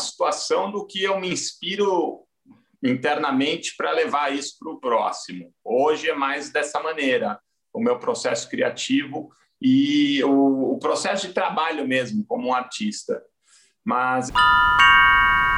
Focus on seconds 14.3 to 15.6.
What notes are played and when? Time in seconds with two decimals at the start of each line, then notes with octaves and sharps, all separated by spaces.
14.35 B5 D#6 F6 A6 F#7
14.79 C#6 G6 A#6 C#7 F7 F#7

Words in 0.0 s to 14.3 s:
situação do que eu me inspiro internamente para levar isso para o próximo. Hoje é mais dessa maneira o meu processo criativo e o, o processo de trabalho mesmo como um artista. Mas